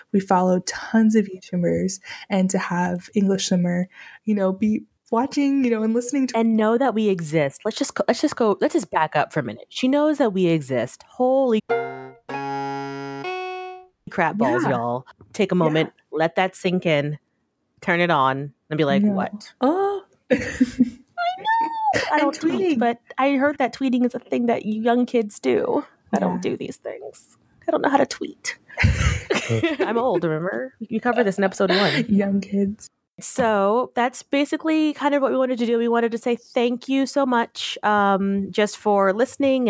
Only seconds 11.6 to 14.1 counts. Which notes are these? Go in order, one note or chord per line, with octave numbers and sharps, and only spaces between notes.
C3 A#4 F5
C#3 C#5 G#5
F#4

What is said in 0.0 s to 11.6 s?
We follow tons of YouTubers, and to have English Simmer, you know, be watching, you know, and listening to and know that we exist. Let's just let's just go. Let's just back up for a minute. She knows that we exist. Holy